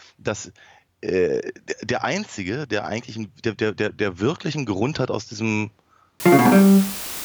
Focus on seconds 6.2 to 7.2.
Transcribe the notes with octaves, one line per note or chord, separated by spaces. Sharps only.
F3
C#3
B2
G#2
G3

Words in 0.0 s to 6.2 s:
dass äh, der, Einzige, der eigentlich, einen- der, der, der, der wirklichen Grund hat, aus diesem,